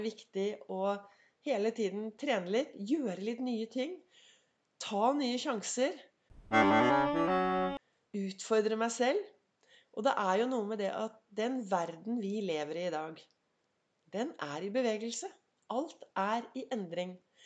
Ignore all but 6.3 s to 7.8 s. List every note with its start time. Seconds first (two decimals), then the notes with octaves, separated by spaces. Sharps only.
6.52 A2 D4
6.62 G2
6.71 A2
6.81 B2
6.90 C#3
7.14 E3
7.27 F#3 C#4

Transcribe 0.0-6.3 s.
viktig å hele tiden trene litt, gjøre litt nye ting. Ta nye sjanser.